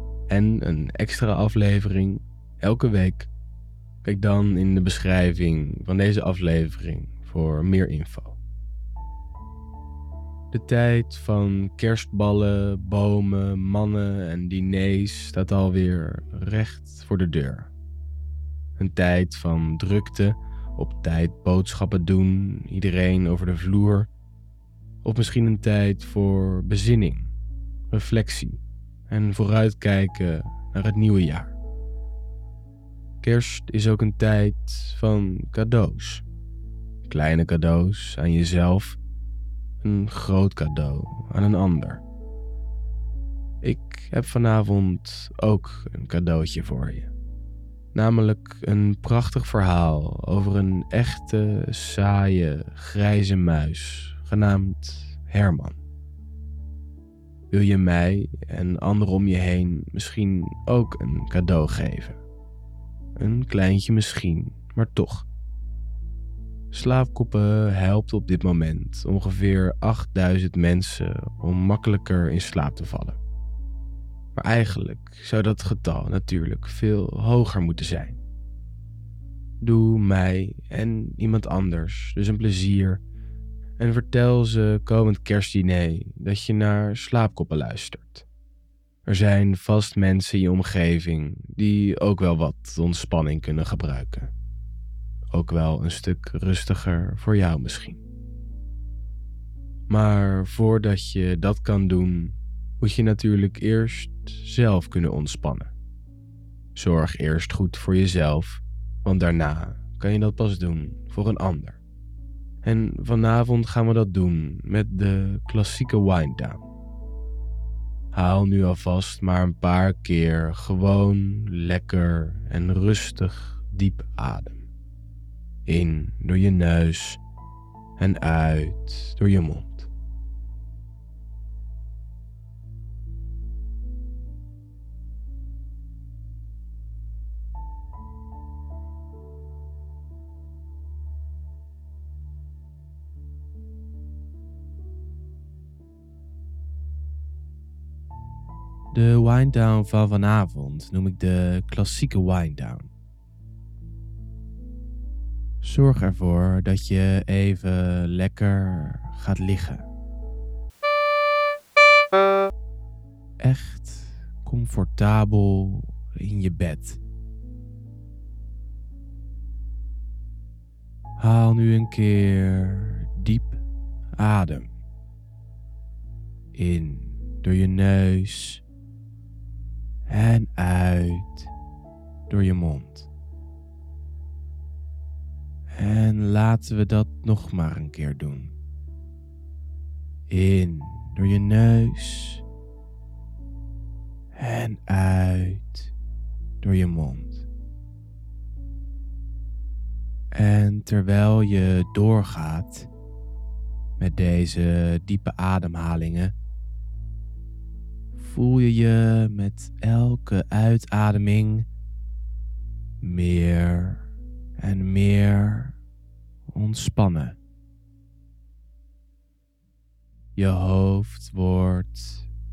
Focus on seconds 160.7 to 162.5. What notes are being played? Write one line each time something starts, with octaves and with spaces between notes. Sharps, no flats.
D5
D5
G3